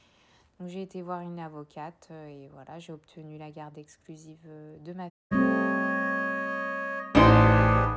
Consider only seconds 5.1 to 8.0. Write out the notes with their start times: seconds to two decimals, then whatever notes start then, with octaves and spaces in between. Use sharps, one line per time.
5.31 G3 A3 C4 C#5 D#5
7.15 A1 D4 D#4 G4 G#4 B4 C5